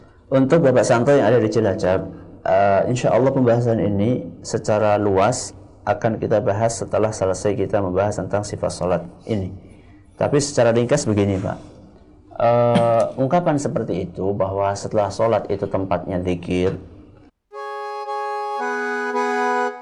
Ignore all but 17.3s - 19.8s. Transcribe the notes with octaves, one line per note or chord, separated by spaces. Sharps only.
G#4 C#5 G#5
G#4 C#5 G#5
B3 G#4 B4 F#5
B3 G#4 B4 F#5